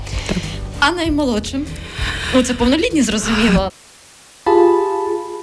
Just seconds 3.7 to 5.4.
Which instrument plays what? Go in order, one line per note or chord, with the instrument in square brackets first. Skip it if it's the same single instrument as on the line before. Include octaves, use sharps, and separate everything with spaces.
[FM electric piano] F4 G#4 [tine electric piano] G4 A5 B5